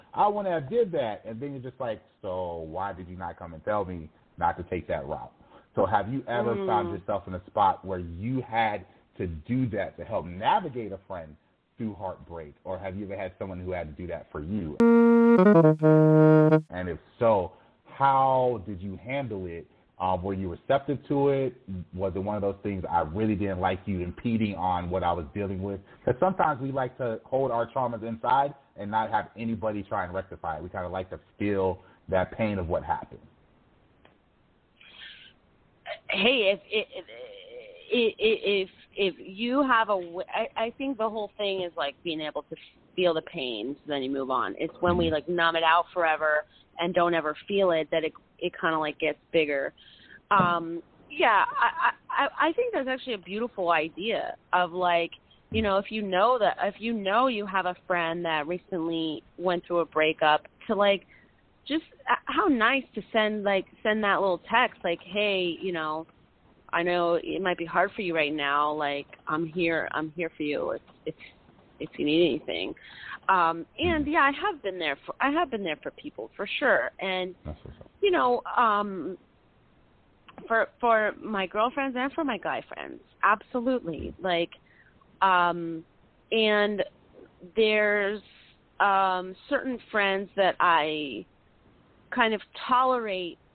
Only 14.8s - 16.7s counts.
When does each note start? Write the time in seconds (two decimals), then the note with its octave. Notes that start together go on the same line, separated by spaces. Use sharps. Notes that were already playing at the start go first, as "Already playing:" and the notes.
Already playing: A#3
15.38 F#3
15.45 G#3
15.54 E3
15.63 D#3
15.82 D#3
16.51 D#3